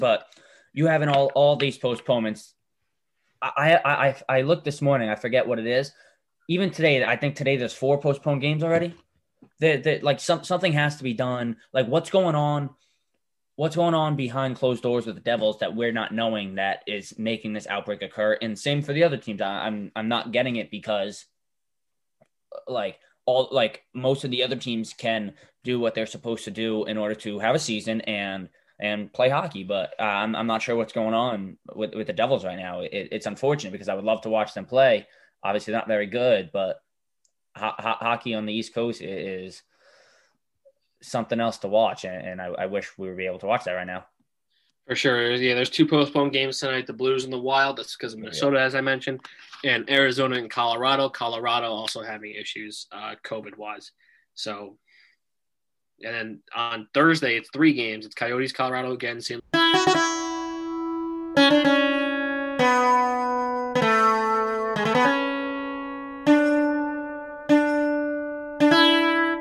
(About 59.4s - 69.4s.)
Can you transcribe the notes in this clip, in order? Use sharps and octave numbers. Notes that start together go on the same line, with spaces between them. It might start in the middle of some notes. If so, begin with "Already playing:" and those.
E4
F#4
F#4
E4
C#4
D4
C#4
B3
B3
A3
G#3
A3
B3
C#4
D4
D4
D4
E4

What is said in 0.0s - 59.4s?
But you having all all these postponements I, I I looked this morning. I forget what it is. Even today, I think today there's four postponed games already. That like some something has to be done. Like what's going on? What's going on behind closed doors with the Devils that we're not knowing that is making this outbreak occur? And same for the other teams. I'm I'm not getting it because like all like most of the other teams can do what they're supposed to do in order to have a season and and play hockey. But uh, I'm, I'm not sure what's going on with, with the Devils right now. It, it's unfortunate because I would love to watch them play. Obviously, not very good, but ho- ho- hockey on the East Coast is something else to watch. And, and I, I, wish we would be able to watch that right now. For sure. Yeah, there's two postponed games tonight the Blues and the Wild. That's because of Minnesota, yeah. as I mentioned, and Arizona and Colorado. Colorado also having issues uh, COVID wise. So and then on Thursday, it's three games. It's Coyotes, Colorado again, St.